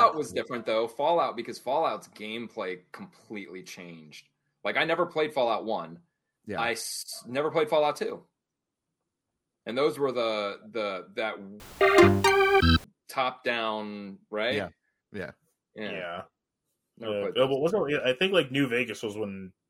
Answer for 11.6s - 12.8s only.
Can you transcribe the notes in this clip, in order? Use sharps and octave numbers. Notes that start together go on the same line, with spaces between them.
G4 D#5 F5
G2 F4
G4 G5 A#5 C7
E2 E6 G6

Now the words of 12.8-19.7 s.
top down right. Yeah. Yeah. Yeah. Yeah. Uh, played uh, but wasn't I think like New Vegas was when